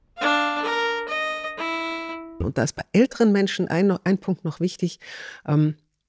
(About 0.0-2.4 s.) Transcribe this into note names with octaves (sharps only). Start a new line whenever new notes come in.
D4 F5
A#4
D#5
E4